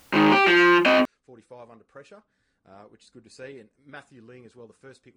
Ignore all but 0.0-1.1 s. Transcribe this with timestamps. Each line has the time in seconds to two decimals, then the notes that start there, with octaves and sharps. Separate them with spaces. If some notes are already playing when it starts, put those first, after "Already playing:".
0.13 G#2 D#3
0.31 G4
0.47 F3
0.86 C4 D#5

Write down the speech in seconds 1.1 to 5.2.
45 under pressure. Uh, which is good to see. And Matthew Ling as well, the first pick.